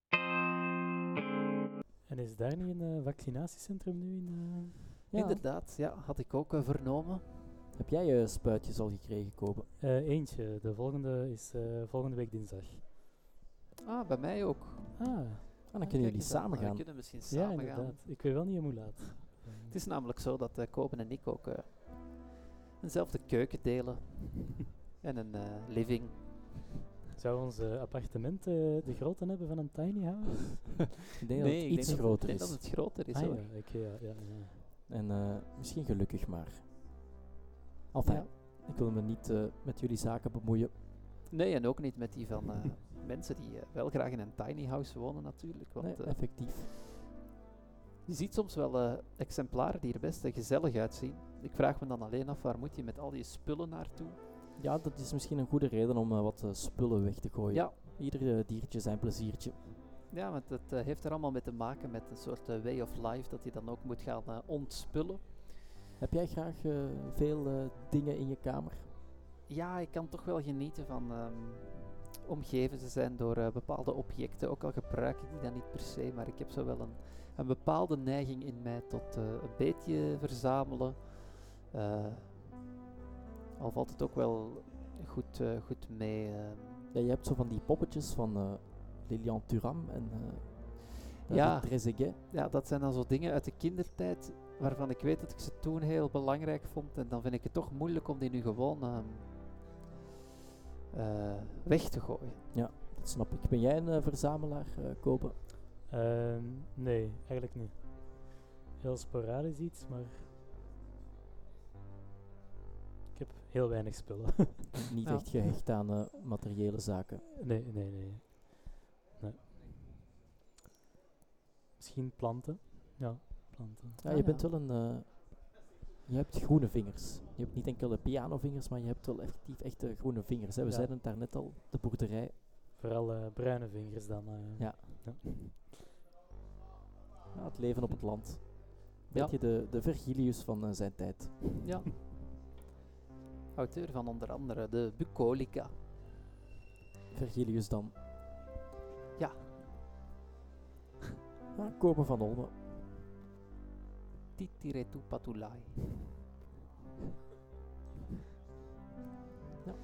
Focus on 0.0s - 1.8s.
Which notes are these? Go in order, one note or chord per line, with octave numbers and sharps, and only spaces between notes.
F3 C4 C5 D#5
D3 G#3 C4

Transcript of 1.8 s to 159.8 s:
En is daar niet een eh, vaccinatiecentrum nu in? eh? Ja. inderdaad. Ja, had ik ook vernomen. Heb jij je spuitjes al gekregen, Kobe? Eh, eentje. De volgende is eh, volgende week dinsdag. Ah, bij mij ook. Ah, Ah, dan Ah, kunnen jullie aan. samen We gaan. kunnen misschien ja, samen gaan. inderdaad. Ik weet wel niet hoe laat. Het is namelijk zo dat eh Koben en ik ook eh, eenzelfde keuken delen. en een eh, living. Zou ons eh, appartement eh, de grootte hebben van een tiny house? Ik denk dat het iets groter ik denk is. dat het groter is ah, hoor. ja, ik, ja, ja, ja. En eh, misschien gelukkig maar. Enfin, Ja. ik wil me niet eh, met jullie zaken bemoeien. Nee, en ook niet met die van eh, mensen die wel graag in een tiny house wonen natuurlijk. Want Nee, effectief. Je ziet soms wel eh, exemplaren die er best eh, gezellig uitzien. Ik vraag me dan alleen af, waar moet je met al die spullen naartoe? Ja, dat is misschien een goede reden om eh, wat spullen weg te gooien. Ja, Ieder diertje zijn pleziertje. ja want het heeft er allemaal mee te maken met een soort way of life dat je dan ook moet gaan ontspullen. Heb jij graag veel dingen in je kamer? Ja, ik kan toch wel genieten van ehm, omgeven te zijn door bepaalde objecten. Ook al gebruik ik die dan niet per se, maar ik heb zo wel een, een bepaalde neiging in mij tot eh, een beetje verzamelen. Eh, al valt het ook wel goed, eh, goed mee. Ja, je hebt zo van die poppetjes van Lilian Thuram en Ja. Trezeguet. ja, dat zijn dan zo dingen uit de kindertijd waarvan ik weet dat ik ze toen heel belangrijk vond. En dan vind ik het toch moeilijk om die nu gewoon ehm, eh, weg te gooien. Dat snap ik. Ben jij een verzamelaar, eh Ehm, nee, eigenlijk niet. Heel sporadisch iets, maar ik heb heel weinig spullen. Niet Ja. echt gehecht aan eh, materiële zaken. nee, nee, nee, nee. Misschien planten. Ja, planten. Ja, Ah, je bent ja. wel een... eh, je hebt groene vingers. Je hebt niet enkele pianovingers, maar je hebt wel effectief echte groene vingers. Hè. We Ja. zeiden het daar net al, de boerderij. Vooral eh, bruine vingers dan. eh. Ja. ja. Ja, het leven op het land. Ja. Beetje de, de Virgilius van eh, zijn tijd. Ja. Auteur van onder andere de Bucolica. Vergilius dan. Ja. Ja, Kopen van Olme. Titiretu patulai. Ja,